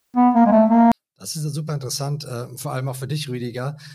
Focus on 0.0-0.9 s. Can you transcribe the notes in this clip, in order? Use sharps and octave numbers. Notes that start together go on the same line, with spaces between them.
B3
A#3
G#3
A3
A#3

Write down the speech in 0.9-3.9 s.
Das ist super interessant, äh, vor allem auch für dich, Rüdiger.